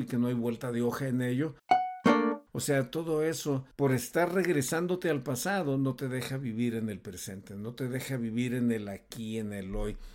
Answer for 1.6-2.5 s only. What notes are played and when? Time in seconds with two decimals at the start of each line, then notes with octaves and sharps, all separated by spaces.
1.71 F#5
2.06 A3 A#3 D4 D5